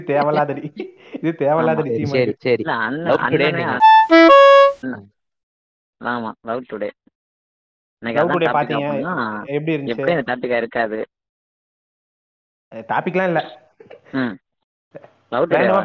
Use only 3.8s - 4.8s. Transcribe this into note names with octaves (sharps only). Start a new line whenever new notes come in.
A5
E4
C#5